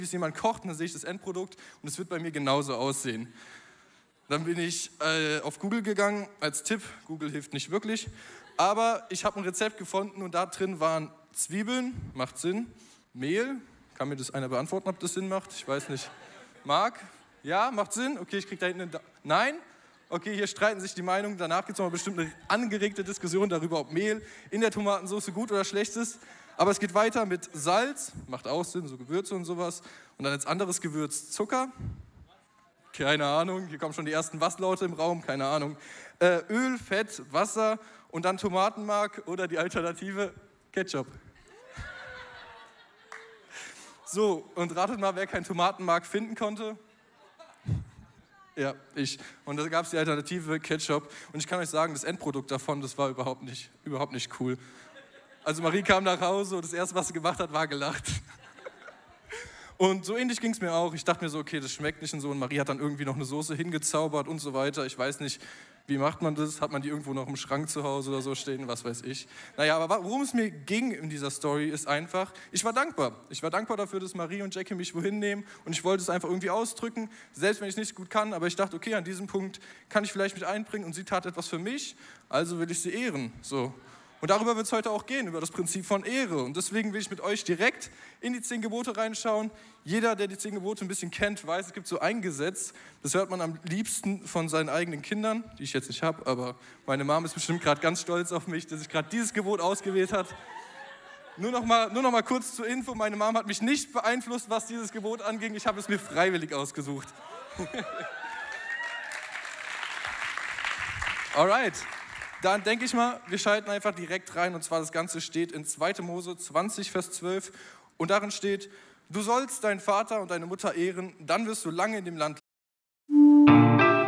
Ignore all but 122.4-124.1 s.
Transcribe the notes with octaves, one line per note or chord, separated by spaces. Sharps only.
D4
A#2 D3
F4 G4 E5